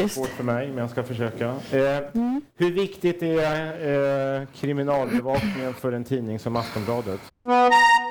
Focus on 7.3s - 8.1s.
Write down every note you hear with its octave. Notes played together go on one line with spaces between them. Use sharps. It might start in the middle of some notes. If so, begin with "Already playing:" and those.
B3
A#5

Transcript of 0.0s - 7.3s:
Det är svårt för mig, men jag ska försöka. Eh, mm. Hur viktigt är eh, kriminalbevakningen för en tidning som Aftonbladet?